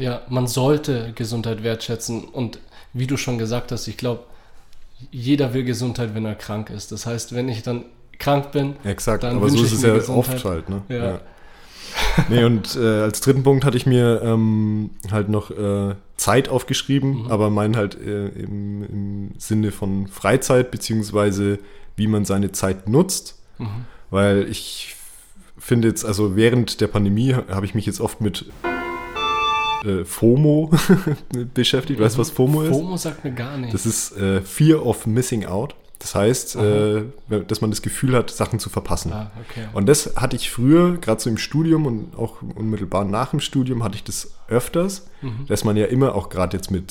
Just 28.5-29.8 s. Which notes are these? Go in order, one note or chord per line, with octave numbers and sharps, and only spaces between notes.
F4 B4
A4 A5 D6